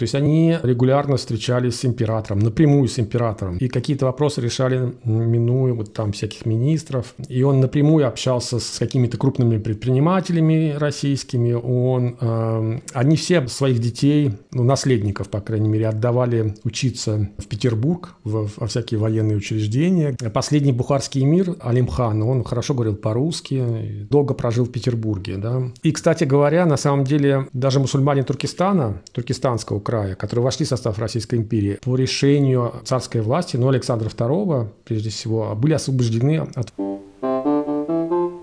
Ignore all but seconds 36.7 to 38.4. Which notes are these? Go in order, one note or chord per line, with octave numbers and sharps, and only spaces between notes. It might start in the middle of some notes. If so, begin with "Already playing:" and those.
G2
C3
D3
D3
E3
F3